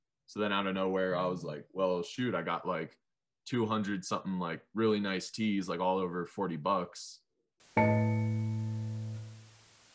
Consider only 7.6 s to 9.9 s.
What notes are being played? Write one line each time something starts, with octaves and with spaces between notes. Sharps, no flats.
A2 B4 D#5 A5 C#7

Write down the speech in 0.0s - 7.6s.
So then out of nowhere, I was like, well, shoot, I got like 200 something like really nice teas, like all over 40 bucks.